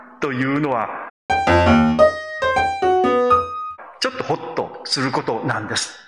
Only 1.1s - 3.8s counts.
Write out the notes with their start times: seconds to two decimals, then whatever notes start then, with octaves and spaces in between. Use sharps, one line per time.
1.30 G5
1.47 F2
1.66 D#2
1.99 D#5
2.42 C5
2.56 G5
2.82 F#4
3.04 B3
3.30 D#6